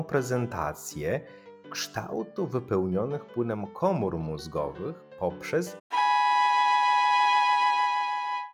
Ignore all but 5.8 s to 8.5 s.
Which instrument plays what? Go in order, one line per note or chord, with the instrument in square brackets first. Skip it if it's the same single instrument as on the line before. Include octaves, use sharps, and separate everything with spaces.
[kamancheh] G#5 B5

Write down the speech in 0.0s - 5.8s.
prezentację kształtu wypełnionych płynem komór mózgowych poprzez